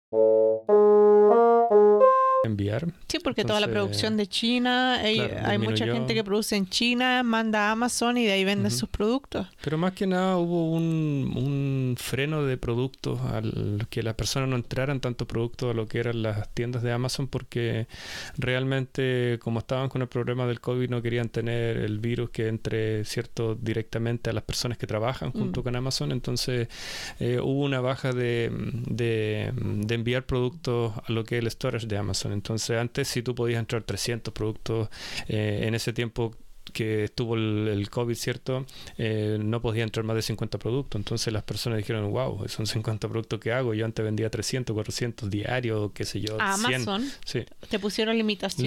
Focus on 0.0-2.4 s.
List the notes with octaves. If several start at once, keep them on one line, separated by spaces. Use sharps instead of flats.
A2
G#3
A#3
G#3
C5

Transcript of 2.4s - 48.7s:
enviar. Sí, porque toda la producción de China, hay, mucha gente que produce en China, manda a Amazon y de ahí vende sus productos. Pero más que nada hubo un, un freno de productos al que las personas no entraran tanto productos a lo que eran las tiendas de Amazon porque realmente como estaban con el problema del COVID no querían tener el virus que entre cierto directamente a las personas que trabajan junto mm. con Amazon, entonces eh, hubo una baja de, de, de enviar productos a lo que es el storage de Amazon. Entonces antes si tú podías entrar 300 productos eh, en ese tiempo que estuvo el, COVID, ¿cierto? Eh, no podía entrar más de 50 productos. Entonces las personas dijeron, wow, son 50 productos que hago. Yo antes vendía 300, 400 diarios, qué sé yo. Amazon. Sí. Te pusieron limitación.